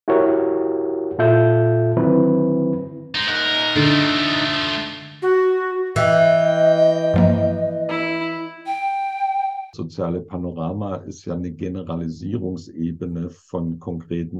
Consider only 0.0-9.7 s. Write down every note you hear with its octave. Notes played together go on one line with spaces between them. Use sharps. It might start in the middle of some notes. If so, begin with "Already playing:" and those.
E4 F#4 G4 A#4 C#5
A#2 F4 A4 E5 G6
D3 D#3 F#3 C4 E4 B4
G#3 D#4
D#4 A#4 F#5
D3 A3 F4
F#4
E3 D#5 G5
G2 F3 A#3
E4
G5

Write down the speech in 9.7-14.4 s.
soziale Panorama ist ja eine Generalisierungsebene von konkreten